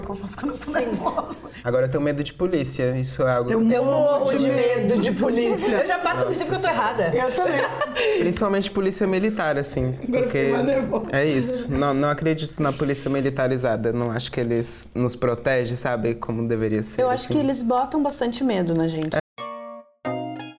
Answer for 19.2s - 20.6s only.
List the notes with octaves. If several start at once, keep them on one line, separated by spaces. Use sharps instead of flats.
A#3 D5 C#6
B2 C4 D#4 F5
F5 G#5